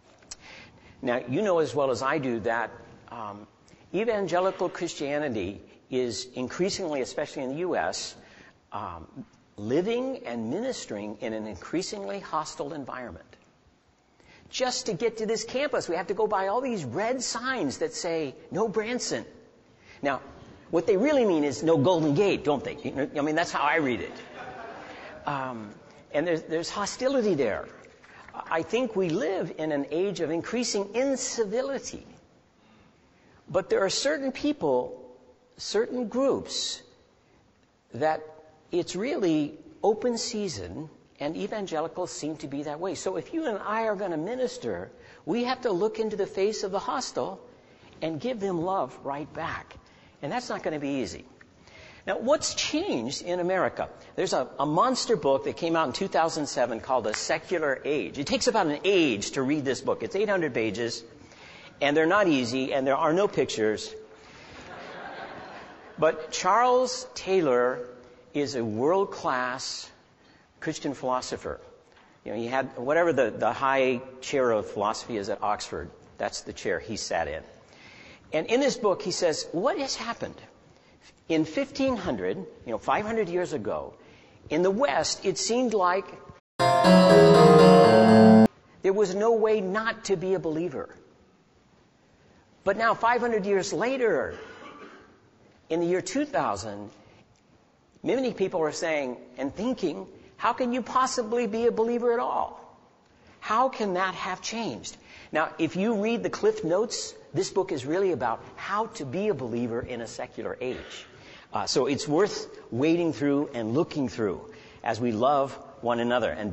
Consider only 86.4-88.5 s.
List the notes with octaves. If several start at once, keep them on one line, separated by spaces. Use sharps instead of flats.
C3 F4
F#3 E4
E2 E4
D#3 F4
F#3 F4
A2
A2